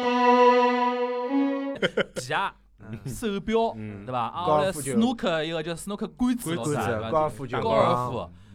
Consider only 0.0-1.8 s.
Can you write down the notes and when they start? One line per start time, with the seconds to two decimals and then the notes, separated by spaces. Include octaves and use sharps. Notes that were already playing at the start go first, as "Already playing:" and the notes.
Already playing: B3
1.27 C#4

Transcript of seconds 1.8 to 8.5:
皮鞋、手表，对伐？啊，来斯诺克一个叫斯诺克杆子，高尔夫球，高尔夫。